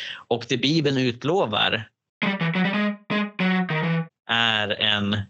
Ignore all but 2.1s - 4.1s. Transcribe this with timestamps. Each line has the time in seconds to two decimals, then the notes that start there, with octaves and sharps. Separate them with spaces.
2.23 G#3
2.26 G3
2.41 E3
2.55 F#3
2.65 G3
2.74 G#3
3.11 G#3
3.40 F#3
3.70 D#3
3.83 E3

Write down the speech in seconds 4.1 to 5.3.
är en